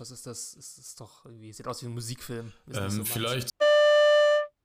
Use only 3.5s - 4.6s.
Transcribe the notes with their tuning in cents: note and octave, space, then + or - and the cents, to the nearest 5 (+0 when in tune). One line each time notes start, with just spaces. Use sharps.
D5 +20